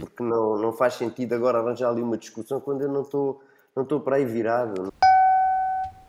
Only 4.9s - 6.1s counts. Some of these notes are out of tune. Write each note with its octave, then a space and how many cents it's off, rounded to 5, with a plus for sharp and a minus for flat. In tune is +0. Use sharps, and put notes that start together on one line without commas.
F#5 +35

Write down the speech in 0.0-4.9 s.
porque não, não faz sentido agora arranjar ali uma discussão quando eu não estou não estou para aí virado, claro.